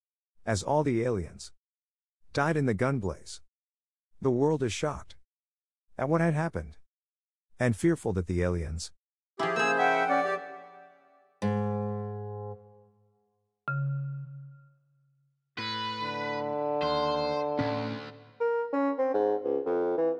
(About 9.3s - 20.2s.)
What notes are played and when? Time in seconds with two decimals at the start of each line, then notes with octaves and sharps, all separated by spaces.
9.39 F3 E4 G4 G#4
9.56 C#3 A#3 G#4 C5 E6
9.78 E5 F#5 G5
10.09 C#4 D5
10.24 G4 D6
11.42 G#2
13.68 C#3
15.58 A2 B4
16.02 D3
16.82 D#2 C5
17.59 D2 A2 C#4
18.40 A#4
18.73 C#4
18.98 C4
19.14 G#2
19.44 C#2
19.66 F2
19.98 E3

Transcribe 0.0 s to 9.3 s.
As all the aliens died in the gunblaze. The world is shocked at what had happened. And fearful that the aliens